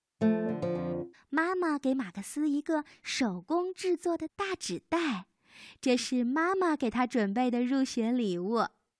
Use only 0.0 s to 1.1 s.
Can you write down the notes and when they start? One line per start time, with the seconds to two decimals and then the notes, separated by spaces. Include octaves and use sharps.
0.21 F3 A3
0.49 D3
0.62 F3
0.75 F2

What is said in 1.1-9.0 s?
妈妈给马克思一个手工制作的大纸袋，这是妈妈给他准备的入学礼物。